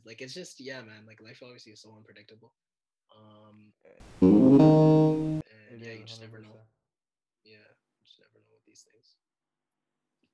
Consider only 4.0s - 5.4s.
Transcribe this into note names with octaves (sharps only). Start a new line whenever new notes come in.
F#2
G#2
C3
C#3
D#3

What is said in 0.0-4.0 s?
Like it's just yeah, man. Like life obviously is so unpredictable. Um,